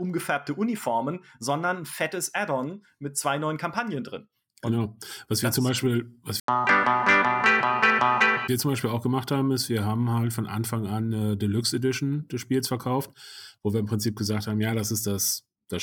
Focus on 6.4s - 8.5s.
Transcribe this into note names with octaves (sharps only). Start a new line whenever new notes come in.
B2
G3 B3 D4 G4
B2
G3 B3 D4 G4
B2
A3 G4 B4
B2
A3 G4 B4
B2
A3 G4 B4